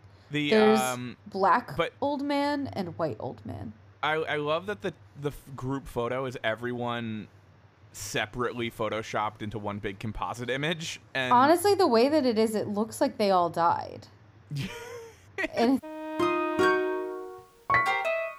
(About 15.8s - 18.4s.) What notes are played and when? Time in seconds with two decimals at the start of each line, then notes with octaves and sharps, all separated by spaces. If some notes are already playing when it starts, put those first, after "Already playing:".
15.83 D#4
16.19 F4 C6 D#6
16.59 F#4 A#4 C#6 G6
17.70 C#6 B6
17.86 G4 A#4 C5
18.05 D#5 E5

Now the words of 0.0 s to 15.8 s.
The There's um, black but- old man and white old man. I I love that the the group photo is everyone separately photoshopped into one big composite image and Honestly, the way that it is, it looks like they all died. and